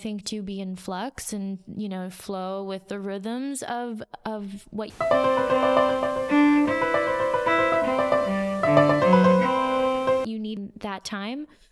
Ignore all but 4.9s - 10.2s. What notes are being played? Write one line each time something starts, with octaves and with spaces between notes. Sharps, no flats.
E5
C4 D5
C5
B4
C4 C5
D5
D5
C5
D5
C5
D4
E4 C5
B4
D5
C5
C5
B4
E4 B4
C5
E5
C4
D5
D5
G3
D3 E5
D5
D5
F#3 C5
B4
C5
C4
C5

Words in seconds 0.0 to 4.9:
think, to be in flux and, you know, flow with the rhythms of of what